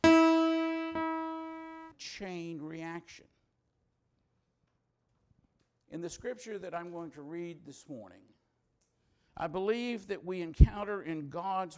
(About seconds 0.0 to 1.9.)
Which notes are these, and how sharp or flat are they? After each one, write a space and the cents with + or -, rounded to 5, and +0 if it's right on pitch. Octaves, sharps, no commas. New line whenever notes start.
E4 -25
E4 -40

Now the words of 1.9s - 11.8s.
chain reaction. In the scripture that I'm going to read this morning, I believe that we encounter in God's